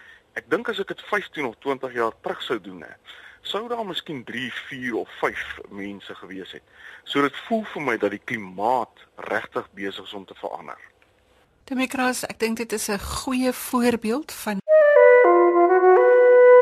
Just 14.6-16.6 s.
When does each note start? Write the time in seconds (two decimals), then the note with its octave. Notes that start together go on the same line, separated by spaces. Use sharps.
14.68 D#5
14.82 D5
14.96 B4
15.24 F4
15.53 F4
15.68 F#4
15.81 F#4
15.97 B4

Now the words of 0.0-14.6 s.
Ek dink as ek dit 15 of 20 jaar terug sou doen hè, sou daar miskien 3, 4 of 5 mense gewees het. So dit voel vir my dat die klimaat regtig besig is om te verander. Demikras, ek dink dit is 'n goeie voorbeeld van